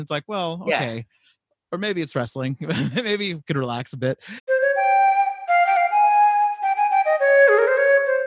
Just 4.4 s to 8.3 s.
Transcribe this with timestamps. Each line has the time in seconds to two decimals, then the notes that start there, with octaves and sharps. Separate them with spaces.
4.48 C5
4.62 C#5
4.76 G5
5.48 F5
5.67 G5
5.76 F5
5.91 G#5
6.63 G5
6.77 G#5
6.91 G5
7.06 D#5
7.20 C#5
7.48 G#4
7.58 A#4
7.68 C5
7.77 C#5
8.06 C5